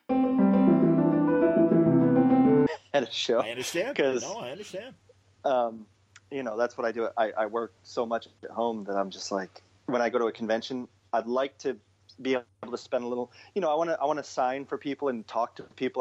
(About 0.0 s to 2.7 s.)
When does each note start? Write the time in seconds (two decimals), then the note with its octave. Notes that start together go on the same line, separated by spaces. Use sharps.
0.09 C4
0.24 C4
0.38 G3
0.53 C4
0.67 E3
0.83 E3
0.98 D4
1.12 D4
1.27 B4
1.41 E4
1.56 E3
1.71 E3
1.86 C3
2.01 B3
2.16 C4
2.30 C4
2.45 D3